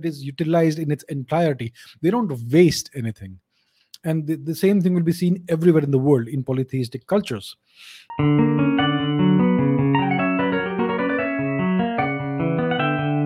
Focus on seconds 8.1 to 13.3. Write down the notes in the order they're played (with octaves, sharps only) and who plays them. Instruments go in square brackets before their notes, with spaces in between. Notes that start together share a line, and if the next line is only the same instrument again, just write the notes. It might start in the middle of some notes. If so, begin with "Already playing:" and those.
Already playing: [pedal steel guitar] A#5
D3
A#3
C#4
D3 D5 F#5
D3
F#3
B3
C#3
C#3
A#5
F#3 G5
F#5
C#4 C#5 E5
F#3 B4 D5
A#4 C#5
F#3
G4
A#3 F#4 A#4
A#4 C#5
C#4 B4 D5
B4 D5
C#4 C#5 E5
C#3
F#3
A#3
C#3 D5 F#5
C#3
E3
B3
F#5
D3 E5 G5
D3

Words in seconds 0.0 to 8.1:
is utilized in its entirety. They don't waste anything. And the, the same thing will be seen everywhere in the world in polytheistic cultures